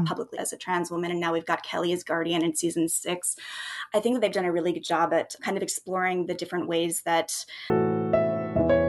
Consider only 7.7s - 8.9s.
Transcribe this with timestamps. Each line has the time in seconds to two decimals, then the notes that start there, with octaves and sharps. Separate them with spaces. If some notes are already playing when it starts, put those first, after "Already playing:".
Already playing: A2 E3 F#4 A4
8.13 E5
8.56 E2 E3 E5
8.69 C#5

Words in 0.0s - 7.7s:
out publicly as a trans woman. And now we've got Kelly as Guardian in season six. I think that they've done a really good job at kind of exploring the different ways that